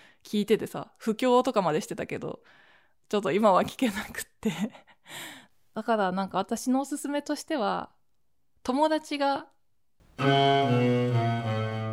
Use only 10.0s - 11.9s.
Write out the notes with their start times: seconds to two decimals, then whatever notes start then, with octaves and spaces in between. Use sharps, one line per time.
10.19 C#3
10.66 B2
11.12 A#2
11.43 A2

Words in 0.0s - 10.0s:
聞いててさ、不況とかまでしてたけど、ちょっと今は聞けなくってだからなんか私のおすすめとしては、友達が、っ